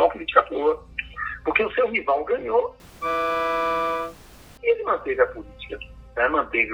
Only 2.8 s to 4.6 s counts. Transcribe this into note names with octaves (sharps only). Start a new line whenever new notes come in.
E4 B4 D6